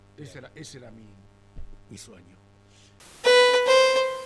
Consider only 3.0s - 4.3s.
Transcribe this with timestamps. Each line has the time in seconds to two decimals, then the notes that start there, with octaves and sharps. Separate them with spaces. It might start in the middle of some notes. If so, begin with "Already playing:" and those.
3.25 B4
3.67 C5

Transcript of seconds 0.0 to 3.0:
Ese era, ese era mi, mi sueño.